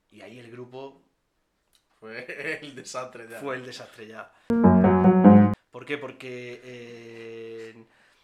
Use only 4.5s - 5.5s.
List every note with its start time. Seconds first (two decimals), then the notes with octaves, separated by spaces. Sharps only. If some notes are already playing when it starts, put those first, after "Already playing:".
Already playing: A#3
4.64 F#2
4.84 F#3
5.04 F#3
5.24 G#2